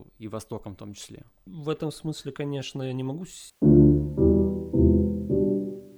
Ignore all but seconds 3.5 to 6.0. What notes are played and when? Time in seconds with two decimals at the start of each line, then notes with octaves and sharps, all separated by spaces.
3.62 D2 D3 F3
4.17 E2 B2 G3
4.73 E1 E2 C3 F3 B3
5.29 B2 G3 D4 G4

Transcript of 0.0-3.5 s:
и Востоком в том числе. В этом смысле, конечно, я не могу